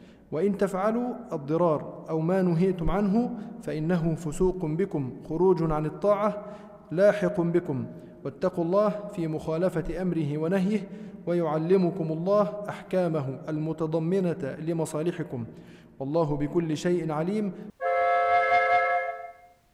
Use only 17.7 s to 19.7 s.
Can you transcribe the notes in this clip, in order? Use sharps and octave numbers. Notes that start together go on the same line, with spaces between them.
A4 C5 C#5 F5